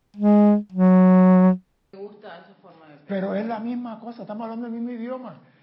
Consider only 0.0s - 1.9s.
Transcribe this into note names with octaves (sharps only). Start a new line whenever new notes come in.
G#3
F#3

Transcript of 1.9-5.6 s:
gusta esa forma de Pero es la misma cosa, estamos hablando el mismo idioma.